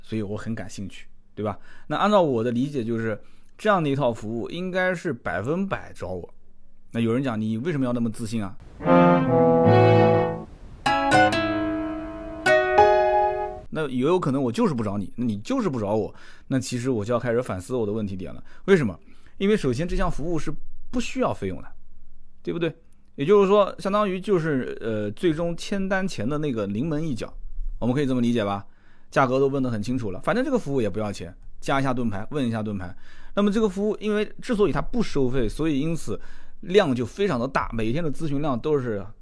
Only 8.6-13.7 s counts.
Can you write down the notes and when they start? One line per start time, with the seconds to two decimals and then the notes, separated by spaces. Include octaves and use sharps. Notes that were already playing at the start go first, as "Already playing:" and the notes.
8.83 D#3 F3 C4
9.24 B2 E3
9.63 A2 F#4
10.86 C#4 E4 G#5
11.11 G#2 D4 C5 F#5
11.32 E4
12.46 F#4 D#5
12.78 G#4 G#5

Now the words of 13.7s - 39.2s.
那也有可能我就是不找你，那你就是不找我，那其实我就要开始反思我的问题点了。为什么？因为首先这项服务是不需要费用的，对不对？也就是说，相当于就是呃，最终签单前的那个临门一脚，我们可以这么理解吧？价格都问得很清楚了，反正这个服务也不要钱，加一下盾牌，问一下盾牌。那么这个服务，因为之所以它不收费，所以因此量就非常的大，每天的咨询量都是